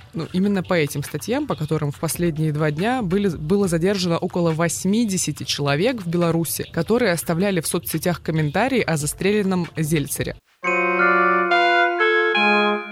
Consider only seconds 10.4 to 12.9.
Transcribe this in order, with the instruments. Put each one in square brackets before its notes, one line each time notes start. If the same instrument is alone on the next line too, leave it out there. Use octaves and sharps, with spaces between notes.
[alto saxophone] F#3 [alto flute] F4 [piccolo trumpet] C5 [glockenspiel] C#7 D#7
[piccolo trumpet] D5 [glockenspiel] F6 F#6 C7
[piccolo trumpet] B4 [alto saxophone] F5
[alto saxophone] A4 [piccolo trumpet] G#6
[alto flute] G#3 [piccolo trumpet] F4 [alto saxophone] G#5 [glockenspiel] D7